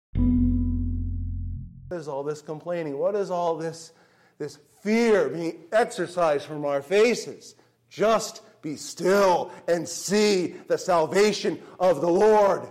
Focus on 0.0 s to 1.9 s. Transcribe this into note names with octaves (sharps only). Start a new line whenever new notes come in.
F1 B3